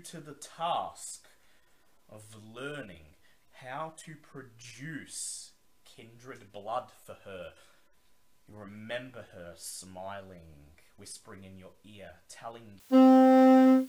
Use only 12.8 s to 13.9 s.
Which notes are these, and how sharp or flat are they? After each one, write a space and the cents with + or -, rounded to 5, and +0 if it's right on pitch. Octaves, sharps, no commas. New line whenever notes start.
C4 -5